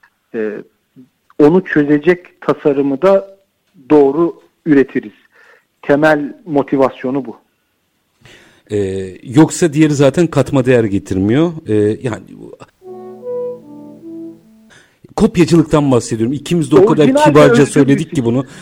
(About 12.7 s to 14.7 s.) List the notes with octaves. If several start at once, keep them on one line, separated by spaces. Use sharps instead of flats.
B2 F#3 A3 F#4
E2 B2 A3 B4
E2 B2 F#3 A3 D4
E2 B2 A3 E4
A3